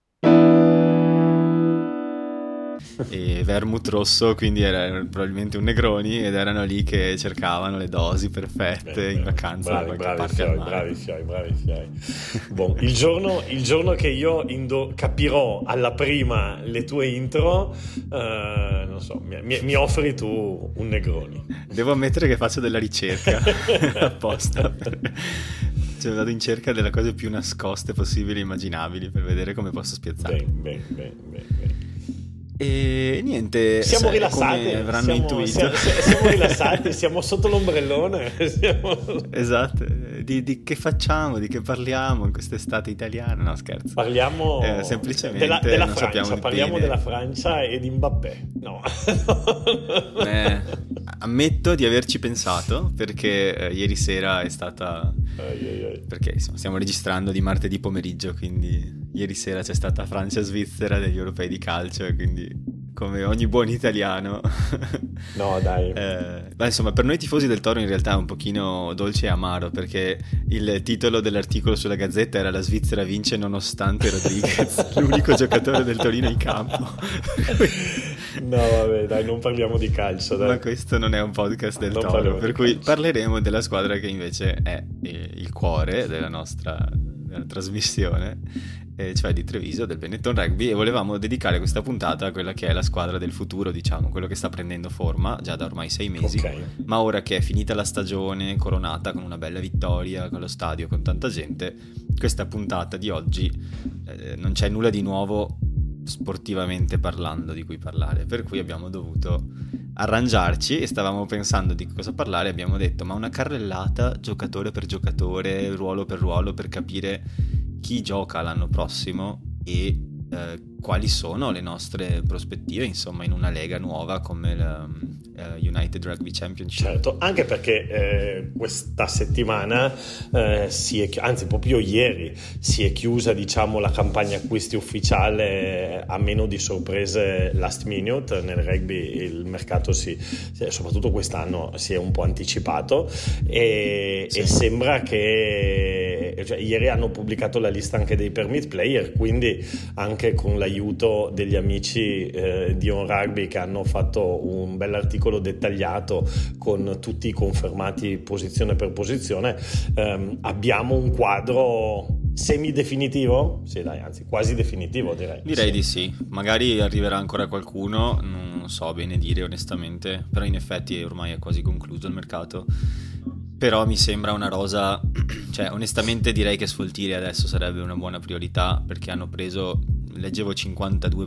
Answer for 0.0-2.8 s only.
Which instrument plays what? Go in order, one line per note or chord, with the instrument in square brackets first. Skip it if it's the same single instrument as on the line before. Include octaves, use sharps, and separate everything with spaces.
[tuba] E3 [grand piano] B3 D4 E4